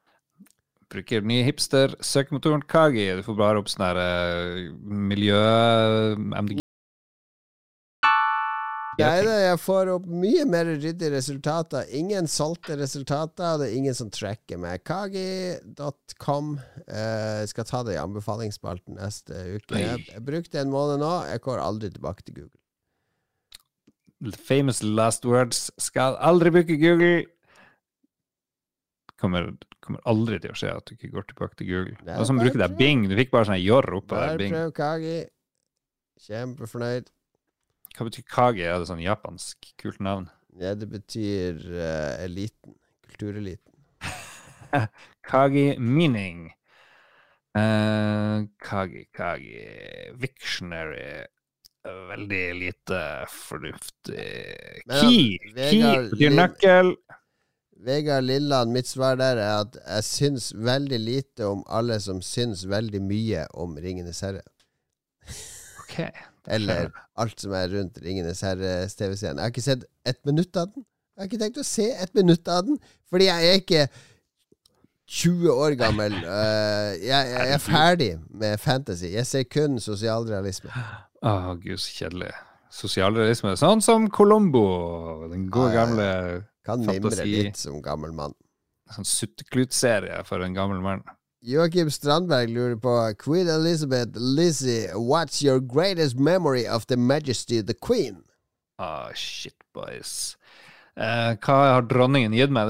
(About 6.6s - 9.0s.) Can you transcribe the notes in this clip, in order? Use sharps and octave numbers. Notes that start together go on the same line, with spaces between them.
A5 C#6 D6 E6 F#6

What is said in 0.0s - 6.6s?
Bruker den nye hipster-søkemotoren Kagi. Du får bare opp sånne her, eh, miljø-MDG.